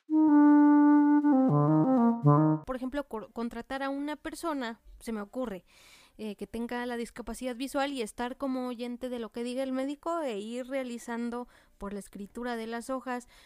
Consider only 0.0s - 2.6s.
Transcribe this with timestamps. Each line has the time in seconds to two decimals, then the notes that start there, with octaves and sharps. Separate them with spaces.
0.10 D#4
0.28 D4
1.22 D4
1.32 C4
1.49 D3
1.68 D#3
1.84 C4
1.97 A#3
2.23 D3
2.37 D#3